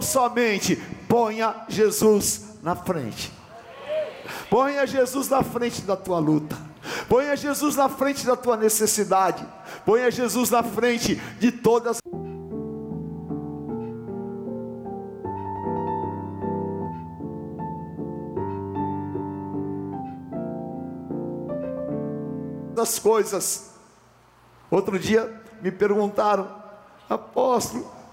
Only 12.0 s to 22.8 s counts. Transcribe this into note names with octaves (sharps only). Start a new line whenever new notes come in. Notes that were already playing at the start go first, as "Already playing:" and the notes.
F4
E2 G4
D3 A3
E2
D3 A3
A#2 A4
G3 A#3
A#2 C5
G3 A#3 G5
G2 A5
A#5
A5
A#5
E3 G3 A#3 A5
A#5
A5
G2 A#5
E3 G3 A#3 A5
E2 A5
D3 F3 A3
E2 A5
D3 F3 A3
G2 A#5
D3 G3 A5
G2
D3 G3
F2 G5
D3 F3 A#3 E5
F2
D3 F3 A#3
F2 D5
C5
D5
D3 A3
F2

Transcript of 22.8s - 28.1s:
as coisas. Outro dia me perguntaram, apóstolo,